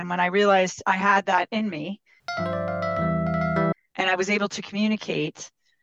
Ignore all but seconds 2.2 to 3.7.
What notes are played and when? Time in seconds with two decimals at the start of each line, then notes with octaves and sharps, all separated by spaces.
2.28 F5
2.37 G2 F3 E5
2.46 C5
2.53 D5
2.68 F5
2.82 E5
2.97 E2 E3 G3 E5
3.27 F5
3.34 E5
3.41 F5
3.56 E3 G3 E5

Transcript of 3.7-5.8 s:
and I was able to communicate,